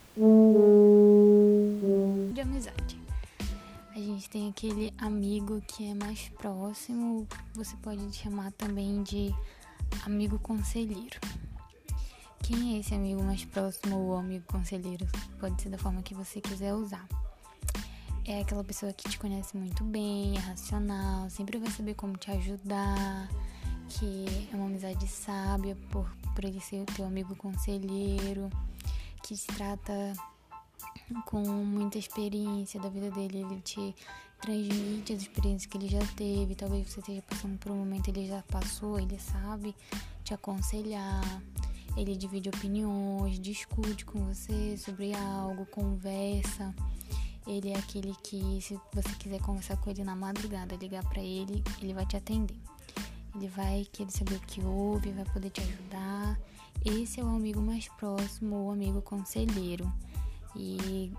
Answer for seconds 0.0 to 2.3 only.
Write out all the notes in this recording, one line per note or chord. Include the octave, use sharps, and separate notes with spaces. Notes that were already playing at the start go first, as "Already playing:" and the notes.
A3
G#3
G3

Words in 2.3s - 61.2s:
de amizade a gente tem aquele amigo que é mais próximo, você pode chamar também de amigo conselheiro. Quem é esse amigo mais próximo ou amigo conselheiro? Pode ser da forma que você quiser usar. É aquela pessoa que te conhece muito bem, é racional, sempre vai saber como te ajudar, que é uma amizade sábia por, por ele ser o teu amigo conselheiro, que te trata com muita experiência da vida dele, ele te transmite as experiências que ele já teve. Talvez você esteja passando por um momento, ele já passou, ele sabe te aconselhar. Ele divide opiniões, discute com você sobre algo, conversa. Ele é aquele que, se você quiser conversar com ele na madrugada, ligar para ele, ele vai te atender. Ele vai querer saber o que houve, vai poder te ajudar. Esse é o amigo mais próximo, o amigo conselheiro. E